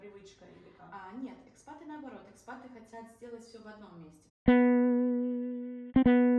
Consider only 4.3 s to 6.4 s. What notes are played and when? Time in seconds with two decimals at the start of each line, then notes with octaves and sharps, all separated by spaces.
4.48 B3
5.96 C4
6.06 B3